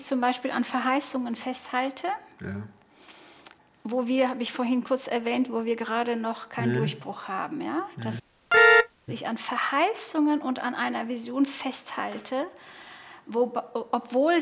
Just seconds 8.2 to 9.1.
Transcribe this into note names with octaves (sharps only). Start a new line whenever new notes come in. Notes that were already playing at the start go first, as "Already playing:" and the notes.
A4 A#4 F5